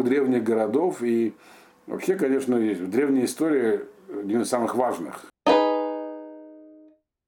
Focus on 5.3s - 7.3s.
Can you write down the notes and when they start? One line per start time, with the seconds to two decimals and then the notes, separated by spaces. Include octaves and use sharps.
5.47 D#4 G#4 B4